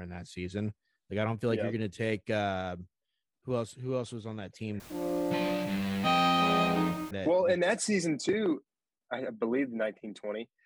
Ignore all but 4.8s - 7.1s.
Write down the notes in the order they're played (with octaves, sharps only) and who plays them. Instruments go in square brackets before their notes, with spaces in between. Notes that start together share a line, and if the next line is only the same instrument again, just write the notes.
[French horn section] F3 D4
[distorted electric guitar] F#3 A5
G2
[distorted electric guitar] F2 C4 [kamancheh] D#5 G5
[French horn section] E2 G#3
[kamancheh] D#4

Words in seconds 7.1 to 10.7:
That well, in that season too, I believe 1920.